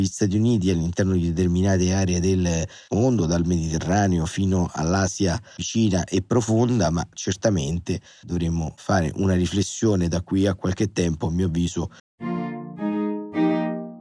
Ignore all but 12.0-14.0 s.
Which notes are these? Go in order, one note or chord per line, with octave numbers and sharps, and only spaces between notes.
D3 F3 A#3 F4
G#3 D#4 G#4
F3 A#3 D#4 G4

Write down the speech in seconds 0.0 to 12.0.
gli Stati Uniti all'interno di determinate aree del mondo, dal Mediterraneo fino all'Asia vicina e profonda, ma certamente dovremmo fare una riflessione da qui a qualche tempo, a mio avviso,